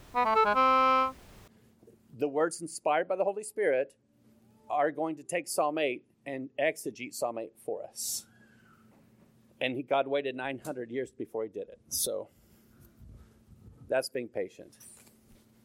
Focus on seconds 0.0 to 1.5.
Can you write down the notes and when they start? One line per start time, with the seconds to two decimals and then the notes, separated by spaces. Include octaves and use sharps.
0.15 B3
0.25 A3
0.35 A4
0.45 G#3
0.55 C4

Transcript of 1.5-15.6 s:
the words inspired by the Holy Spirit, are going to take Psalm 8 and exegete Psalm 8 for us. And he, God waited 900 years before he did it. So that's being patient.